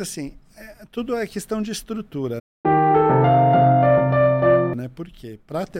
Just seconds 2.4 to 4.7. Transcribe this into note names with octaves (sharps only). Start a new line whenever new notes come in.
D#3 G4
A4
C3
F5
C3 F5
D5
C3
D5
F3 D5